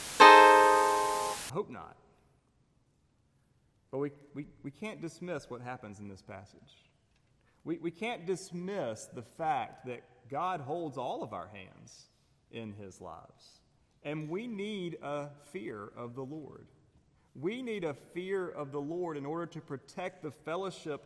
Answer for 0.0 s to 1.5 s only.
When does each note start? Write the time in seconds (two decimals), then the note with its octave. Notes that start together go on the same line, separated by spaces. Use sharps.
0.20 D#4 G#4 A4 C5